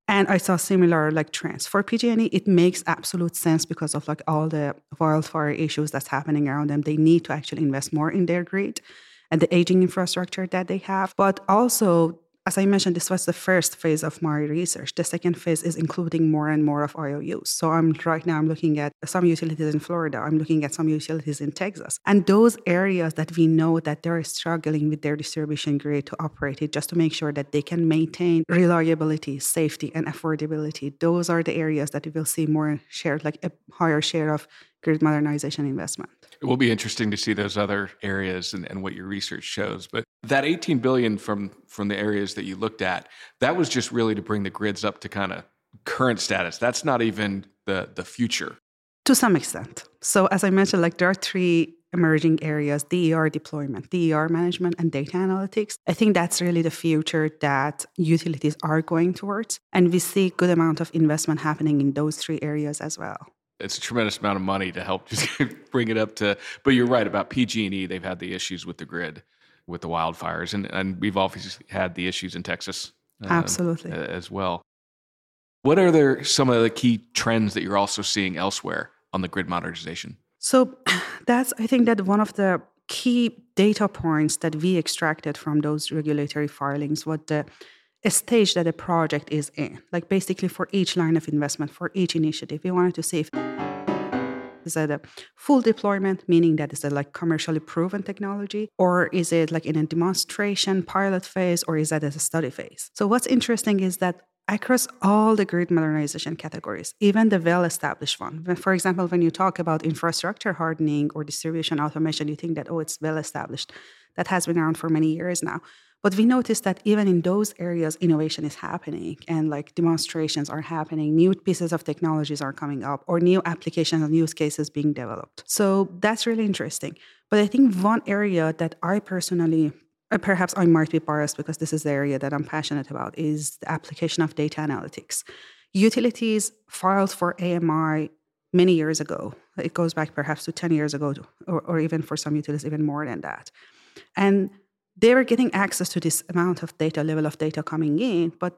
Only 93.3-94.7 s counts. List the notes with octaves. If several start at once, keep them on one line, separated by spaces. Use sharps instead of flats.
C3 D#4 G#4
G2 D3 C#4
D3 F#3 G3 C4 C#4 D#4
G#1 C3 B3 F#5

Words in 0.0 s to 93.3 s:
And I saw similar like trends for PG&E. It makes absolute sense because of like all the wildfire issues that's happening around them. They need to actually invest more in their grid and the aging infrastructure that they have. But also as I mentioned, this was the first phase of my research. The second phase is including more and more of IOUs. So I'm right now I'm looking at some utilities in Florida. I'm looking at some utilities in Texas. And those areas that we know that they're struggling with their distribution grid to operate it just to make sure that they can maintain reliability, safety, and affordability. Those are the areas that we will see more shared, like a higher share of grid modernization investment. It will be interesting to see those other areas and, and what your research shows. But that 18 billion from from the areas that you looked at, that was just really to bring the grids up to kind of current status. That's not even the the future. To some extent. So as I mentioned, like there are three emerging areas DER deployment, DER management, and data analytics. I think that's really the future that utilities are going towards. And we see good amount of investment happening in those three areas as well. It's a tremendous amount of money to help just bring it up to but you're right about PG&E they've had the issues with the grid with the wildfires and, and we've obviously had the issues in Texas uh, absolutely as well. What are there some of the key trends that you're also seeing elsewhere on the grid modernization? So that's I think that one of the key data points that we extracted from those regulatory filings what the stage that a project is in. Like basically for each line of investment, for each initiative, we wanted to see if